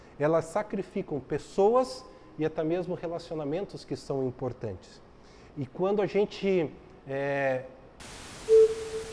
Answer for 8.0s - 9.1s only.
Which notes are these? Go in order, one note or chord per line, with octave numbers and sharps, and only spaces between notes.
A4